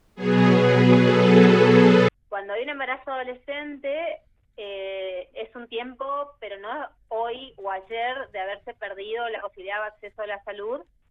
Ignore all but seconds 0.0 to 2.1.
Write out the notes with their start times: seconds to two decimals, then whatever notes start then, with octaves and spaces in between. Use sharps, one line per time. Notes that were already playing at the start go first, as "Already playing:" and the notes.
0.15 B2 F#3 B3 G#4
0.59 G#4
1.01 A4
1.44 G#4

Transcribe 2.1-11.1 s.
cuando hay un embarazo adolescente, eh, es un tiempo, pero no hoy o ayer, de haberse perdido la posibilidad de acceso a la salud,